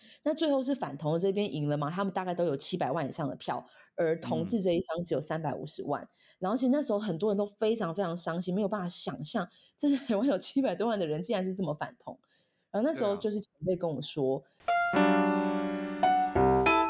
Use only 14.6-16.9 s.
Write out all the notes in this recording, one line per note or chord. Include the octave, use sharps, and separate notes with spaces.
F5
F#3 G3 D4
F#5
C2
E4 A4 D#7